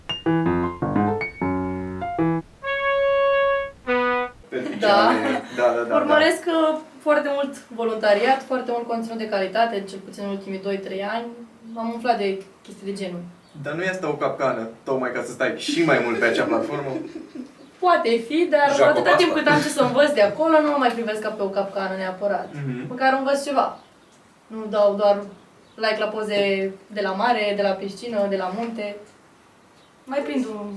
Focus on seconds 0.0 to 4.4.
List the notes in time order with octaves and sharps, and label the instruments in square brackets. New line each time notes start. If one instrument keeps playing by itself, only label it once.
[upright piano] F7
E3
F2
C6
G1
G#2
A4
C#7
F#2
F5
E3
[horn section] C#5
B3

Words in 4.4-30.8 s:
Fericire. Da, da, da. da. Urmăresc uh, foarte mult voluntariat, foarte mult conținut de calitate, cel puțin în ultimii 2-3 ani. Am umflat de chestii de genul. Dar nu e asta o capcană, tocmai ca să stai și mai mult pe acea platformă? Poate fi, dar Joacă atâta pe timp asta. cât am ce să învăț de acolo, nu mă mai privesc ca pe o capcană neapărat. Mhm. Măcar învăț ceva. Nu dau doar like la poze de la mare, de la piscină, de la munte. Mai prind un...